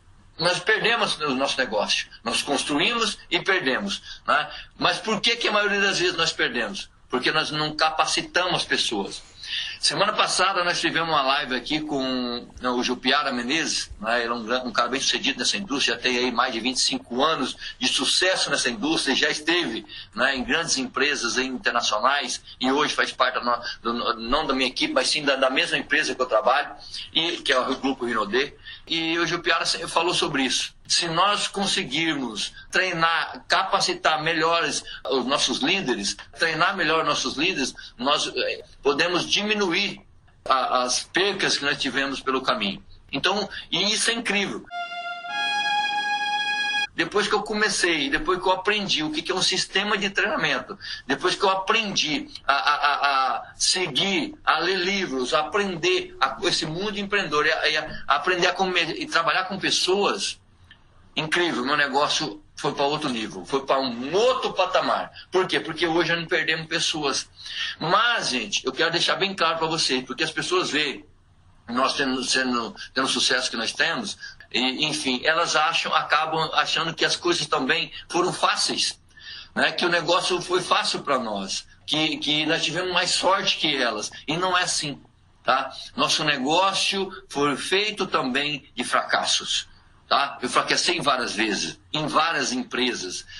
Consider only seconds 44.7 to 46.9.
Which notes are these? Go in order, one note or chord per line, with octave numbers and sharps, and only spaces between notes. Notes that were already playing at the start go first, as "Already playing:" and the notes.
Already playing: F5
G#5
G#5